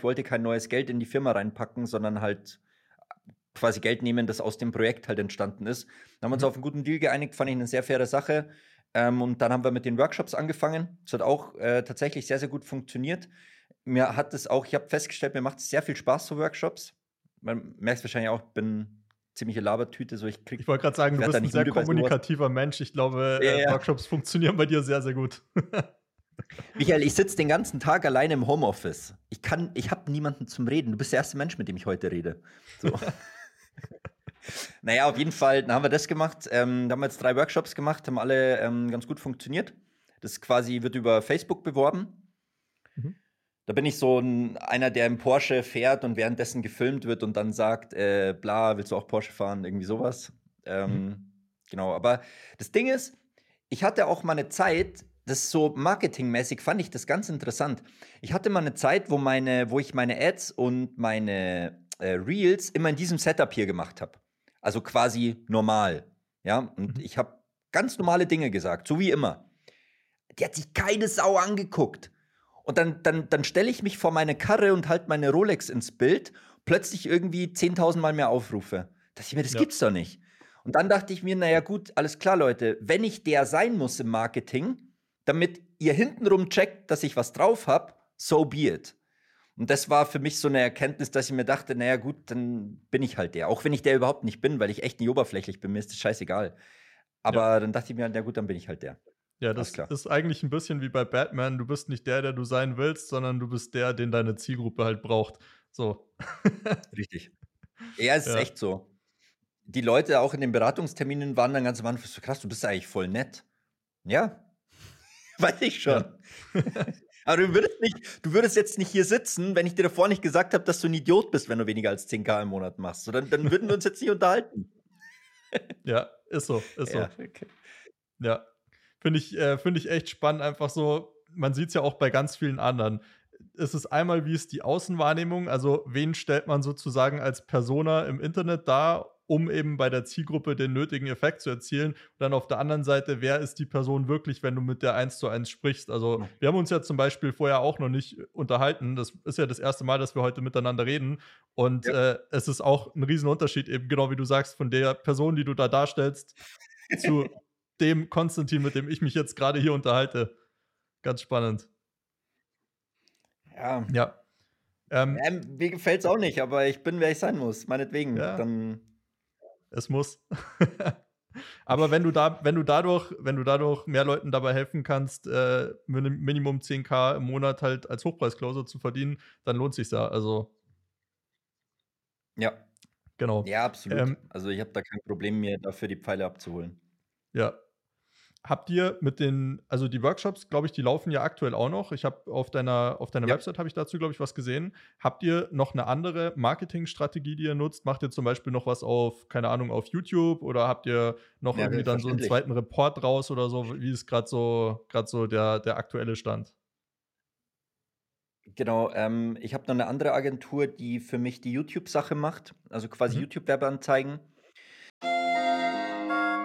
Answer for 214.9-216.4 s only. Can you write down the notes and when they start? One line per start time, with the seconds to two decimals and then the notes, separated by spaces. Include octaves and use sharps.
215.02 F2 F5
215.35 F2 D#4 A#5
215.73 G#2
216.09 C#5 F5